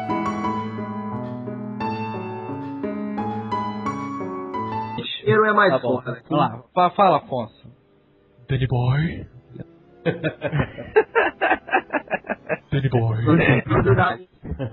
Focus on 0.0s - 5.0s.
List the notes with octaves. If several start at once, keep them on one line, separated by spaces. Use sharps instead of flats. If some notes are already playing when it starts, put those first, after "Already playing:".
Already playing: A2 E5 F#5
E3 G#3 B5
C#6
A2 B5
G#3
B2
G#3
A2 A5
F#3
C#3
G#3
A2 G#5
G#3 B5
C#3 C#6
F#3
A2 B5
A5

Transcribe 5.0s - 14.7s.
O primeiro é mais Tá bom. foda. Vamos lá, fa- fala, Afonso. Danny Boy. Danny Boy.